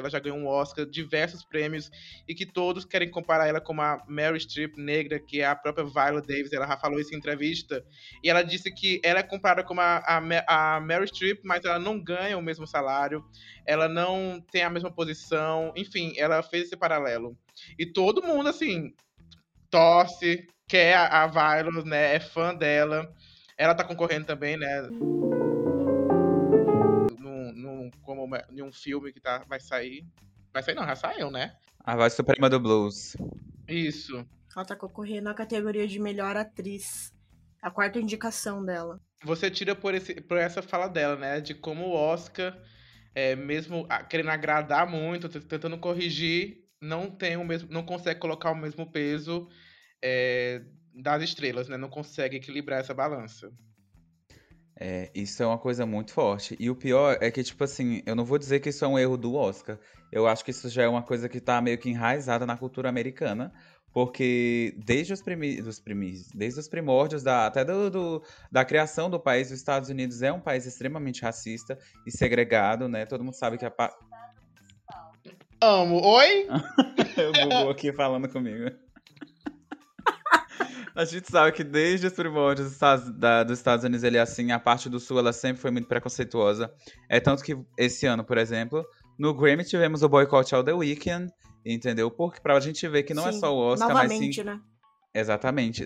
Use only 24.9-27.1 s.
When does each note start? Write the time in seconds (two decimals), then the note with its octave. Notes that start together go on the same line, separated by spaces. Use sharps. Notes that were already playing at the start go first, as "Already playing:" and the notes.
Already playing: A#3
25.01 D3 F4
25.22 A#3 C5
25.32 B4
25.41 D3 A#4
25.51 B4
25.66 F#2 B4
25.79 C#5
25.87 G#3 C5
26.09 F3 G4
26.31 D3
26.52 A3 A4
26.67 G#4
26.74 A2
26.81 G4